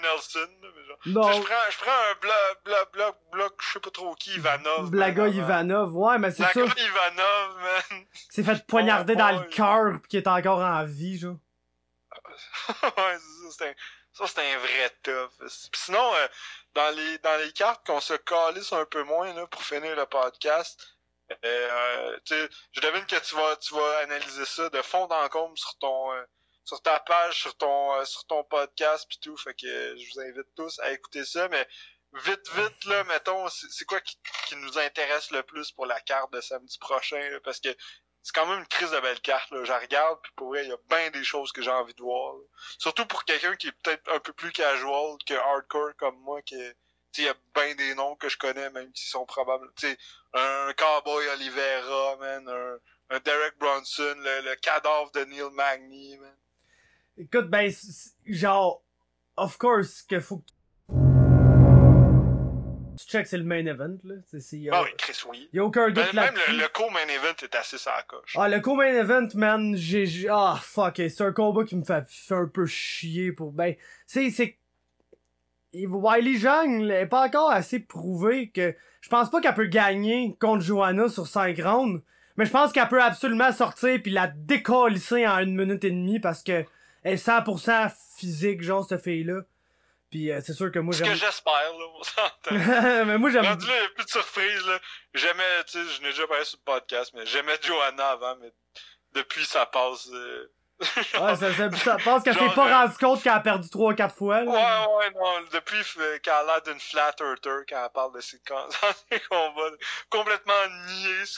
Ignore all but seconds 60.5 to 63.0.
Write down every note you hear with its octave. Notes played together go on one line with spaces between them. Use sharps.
F1 B1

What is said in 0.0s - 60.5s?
Nelson, là, mais genre. Non, je prends, je prends un bloc, bloc, bloc, bloc, je sais pas trop qui, Ivanov. Blaga man. Ivanov, ouais, mais c'est ça. Blaga Ivanov, man. qui s'est fait poignarder Oh, dans le cœur pis qui est encore en vie, genre. ouais, c'est ça, c'est un, ça, c'est un vrai tough. Sinon, euh, dans les dans les cartes qu'on se calisse un peu moins là, pour finir le podcast, euh, je devine que tu vas tu vas analyser ça de fond en comble sur ton euh, sur ta page, sur ton euh, sur ton podcast puis tout. Fait que je vous invite tous à écouter ça, mais vite, vite, là, mettons, c'est quoi qui, qui nous intéresse le plus pour la carte de samedi prochain, là, parce que c'est quand même une crise de belle carte, là. Je regarde, puis pour vrai, il y a bien des choses que j'ai envie de voir. là. Surtout pour quelqu'un qui est peut-être un peu plus casual que hardcore comme moi, qui est- il y a bien des noms que je connais, même s'ils sont probables. Sais, un Cowboy Oliveira, man, un, un Derek Bronson, le, le cadavre de Neil Magny, man. Écoute, ben, genre, of course, que faut que